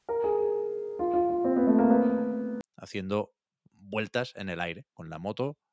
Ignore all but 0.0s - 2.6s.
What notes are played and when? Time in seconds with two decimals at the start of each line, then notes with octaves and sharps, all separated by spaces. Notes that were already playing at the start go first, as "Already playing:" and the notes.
0.09 A#4
0.24 G#4
0.99 F4
1.14 F4
1.30 F4
1.44 C4
1.56 B3
1.67 A3
1.79 A#3
1.90 B3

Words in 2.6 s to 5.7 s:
haciendo vueltas en el aire con la moto.